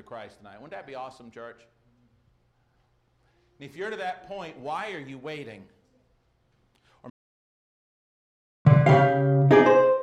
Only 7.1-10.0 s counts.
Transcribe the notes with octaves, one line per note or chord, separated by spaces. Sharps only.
D3
C#3 G4 F5
D#4 G#4 D5
C5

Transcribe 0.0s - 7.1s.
Christ tonight. Wouldn't that be awesome, church? And if you're to that point, why are you waiting? Or